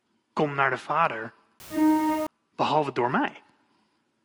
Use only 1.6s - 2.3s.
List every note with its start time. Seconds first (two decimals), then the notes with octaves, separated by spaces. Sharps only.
1.76 D#4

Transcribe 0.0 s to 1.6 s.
komt naar de Vader